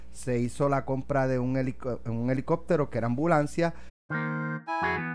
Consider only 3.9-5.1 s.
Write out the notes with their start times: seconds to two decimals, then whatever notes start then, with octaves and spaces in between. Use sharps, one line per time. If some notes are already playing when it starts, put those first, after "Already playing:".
4.10 D#3 A#3 C5
4.67 E4 G#5
4.82 F2 F#4 G#4
4.96 E3 B3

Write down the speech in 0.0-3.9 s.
Se hizo la compra de un, un helicóptero que era ambulancia.